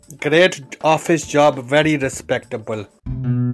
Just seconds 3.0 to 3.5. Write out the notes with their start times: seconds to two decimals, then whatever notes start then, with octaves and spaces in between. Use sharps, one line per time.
3.06 C3
3.24 B2